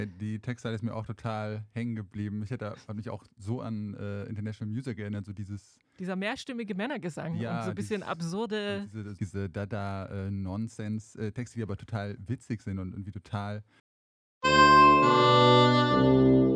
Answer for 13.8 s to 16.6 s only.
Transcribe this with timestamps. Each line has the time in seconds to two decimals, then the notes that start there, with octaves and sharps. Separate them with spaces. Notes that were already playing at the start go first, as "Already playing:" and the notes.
14.44 D2 C5
15.02 B2 D4
15.91 C2